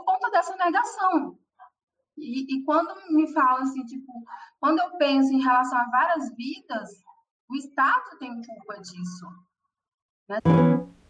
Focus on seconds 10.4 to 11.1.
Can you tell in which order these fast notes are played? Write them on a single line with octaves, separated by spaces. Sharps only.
E3 D4 C#4 B3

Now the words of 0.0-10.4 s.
conta dessa negação. E, e, quando me falam assim, tipo, quando eu penso em relação a várias vidas, o Estado tem culpa disso. Né?